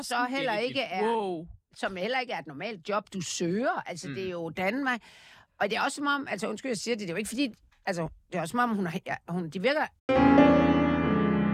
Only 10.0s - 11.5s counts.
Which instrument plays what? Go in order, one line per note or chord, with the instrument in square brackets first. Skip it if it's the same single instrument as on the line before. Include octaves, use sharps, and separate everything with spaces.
[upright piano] C4
[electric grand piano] E2 C#3 E3 G3 A#3 [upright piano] C#4
[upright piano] D4
[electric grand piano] D3 F3 G#3